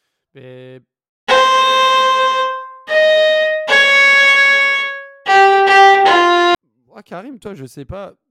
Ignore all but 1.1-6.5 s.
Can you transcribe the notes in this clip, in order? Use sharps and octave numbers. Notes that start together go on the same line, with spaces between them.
C5
D#5
C#5
G4
G4
F4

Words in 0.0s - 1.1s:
Mais